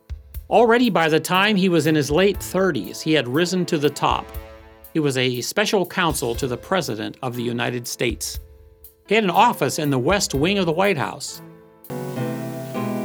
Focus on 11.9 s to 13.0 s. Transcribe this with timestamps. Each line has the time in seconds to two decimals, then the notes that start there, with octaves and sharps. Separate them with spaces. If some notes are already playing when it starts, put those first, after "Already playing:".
Already playing: D#2 C#3 F#3 B3
12.16 C3 E3 A3
12.74 B2 G#3 B3 E4 G4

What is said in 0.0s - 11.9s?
Already by the time he was in his late 30s, he had risen to the top. He was a special counsel to the President of the United States. He had an office in the West Wing of the White House.